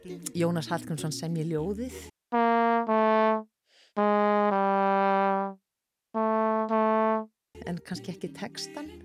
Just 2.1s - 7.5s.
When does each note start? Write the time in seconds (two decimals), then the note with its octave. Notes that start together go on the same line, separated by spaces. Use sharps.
2.33 A#3
2.88 A3
3.98 G#3
4.52 G3
6.15 A3
6.70 A3